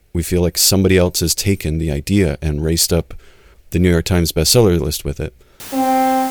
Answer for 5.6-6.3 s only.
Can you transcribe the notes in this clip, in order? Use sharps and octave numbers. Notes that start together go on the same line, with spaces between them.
C4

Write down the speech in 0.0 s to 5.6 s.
we feel like somebody else has taken the idea and raced up the New York Times bestseller list with it.